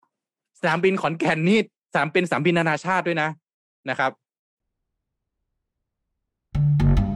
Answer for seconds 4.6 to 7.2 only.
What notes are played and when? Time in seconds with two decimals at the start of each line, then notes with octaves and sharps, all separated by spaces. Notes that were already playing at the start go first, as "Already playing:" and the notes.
6.55 D3
6.80 F#1
6.97 G2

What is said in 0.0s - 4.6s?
สนามบินขอนแก่นนี่สนามเป็นสนามบินนานาชาติด้วยนะนะครับ